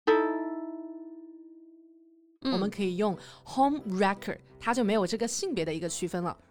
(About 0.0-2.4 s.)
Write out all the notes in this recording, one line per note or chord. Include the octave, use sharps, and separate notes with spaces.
D#4 E4 A4